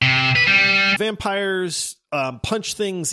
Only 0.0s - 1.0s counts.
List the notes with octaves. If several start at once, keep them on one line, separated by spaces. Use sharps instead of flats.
C3
B4
G3